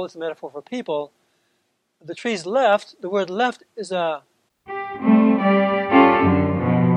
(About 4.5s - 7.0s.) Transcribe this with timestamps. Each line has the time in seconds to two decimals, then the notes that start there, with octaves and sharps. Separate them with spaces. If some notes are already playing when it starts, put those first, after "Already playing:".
4.68 G4
5.02 G3 A3 C4
5.40 G3 G4 D5
5.91 C#4 F4 G4 A4
6.24 F#2 D3
6.54 B2 F3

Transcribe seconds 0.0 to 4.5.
it's a metaphor for people. The trees left, the word left is a